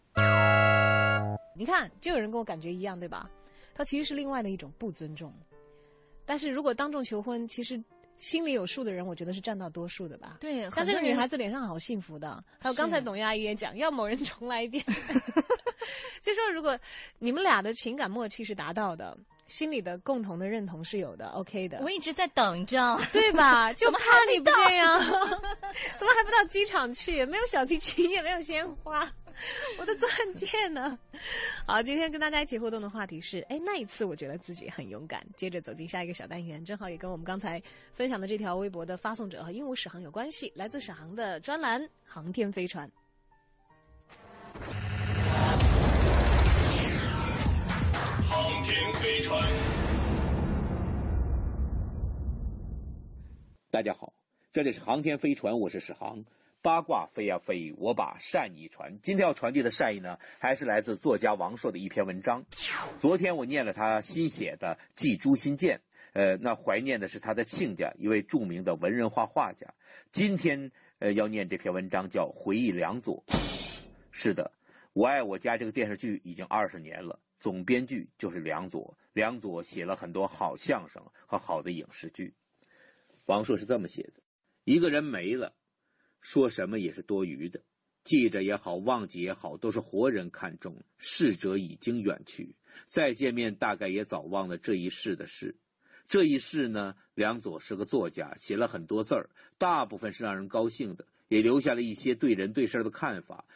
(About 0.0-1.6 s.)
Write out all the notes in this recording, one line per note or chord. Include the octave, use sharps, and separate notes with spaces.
G#2 C#5 E5 F6